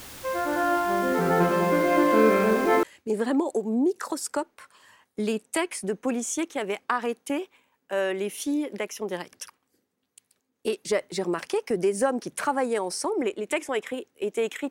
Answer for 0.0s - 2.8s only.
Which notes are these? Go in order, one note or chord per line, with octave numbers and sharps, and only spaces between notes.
C5
F4
D4
F4
G3
C4
A4
F3 G4
F3 A4
F3 C5
G3 C5
F4
D4
F4
D4
A3
G3
A3
C4
F4 A4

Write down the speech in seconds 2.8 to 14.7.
mais vraiment au microscope, les textes de policiers qui avaient arrêté euh, les filles d'Action Directe. Et j'ai remarqué que des hommes qui travaillaient ensemble, les, textes ont écrit, été écrits